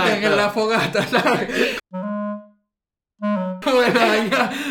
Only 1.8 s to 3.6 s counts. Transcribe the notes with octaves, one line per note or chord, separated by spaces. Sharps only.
F#3
G#3
G#3
F#3